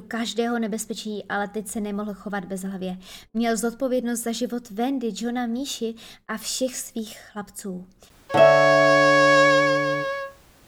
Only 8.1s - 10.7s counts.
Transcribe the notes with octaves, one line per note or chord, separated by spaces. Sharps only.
D3 C#5 E5